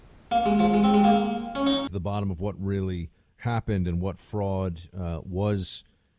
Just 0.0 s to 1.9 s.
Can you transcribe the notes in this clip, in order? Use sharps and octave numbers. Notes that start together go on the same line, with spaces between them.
A#3
G#3
F3
G#3
C4
G#3
A#3
C#4
D#4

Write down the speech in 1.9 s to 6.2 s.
to the bottom of what really happened and what fraud uh, was